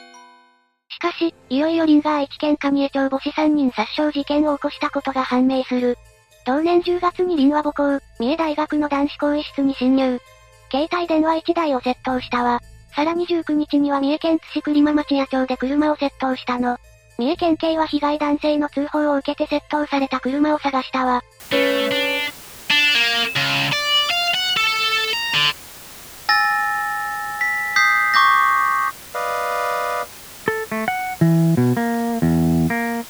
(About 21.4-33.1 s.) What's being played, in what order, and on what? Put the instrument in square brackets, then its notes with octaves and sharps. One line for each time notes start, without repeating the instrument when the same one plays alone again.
[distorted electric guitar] A3 [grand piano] C#4 B4
[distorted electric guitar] D4
D4
A#3
C#2
D5
F5
F#5
A4
A#5
D3
[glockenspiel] G#5 E6 A6 A#6
B6
D#6 G6 B6 C7
C#6 D6 G6 A#6
[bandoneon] B4 D5 D#5 F5
[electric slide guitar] A4
A3
F#5
E3
B2
A#3
E2
A#3